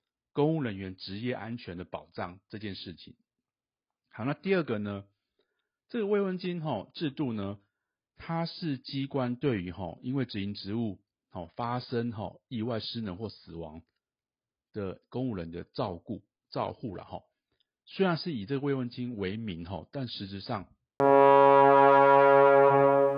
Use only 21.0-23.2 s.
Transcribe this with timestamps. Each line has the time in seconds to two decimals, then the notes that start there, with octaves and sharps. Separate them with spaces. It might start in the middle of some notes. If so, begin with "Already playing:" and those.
Already playing: C#3
22.71 C#3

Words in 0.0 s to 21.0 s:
公务人员职业安全的保障这件事情。好，那第二个呢，这个慰问金哈制度呢，它是机关对于哈因为执行职务好发生哈意外失能或死亡的公务人的照顾照护了哈。虽然是以这个慰问金为名哈，但实质上